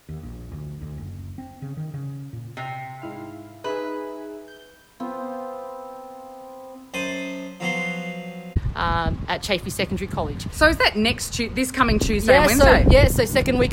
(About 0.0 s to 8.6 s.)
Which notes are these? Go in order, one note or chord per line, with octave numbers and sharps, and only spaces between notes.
D#2
A#1
D2
D2
F#1
C4
C#3
D#3
C#3
A#2
C3
G#2 E4 F5
D#4 G#4 B4 E5
G6
B3 C4 F4 C5
F#2 C5 A5 B5 D#6
F3 F#3 B3 C6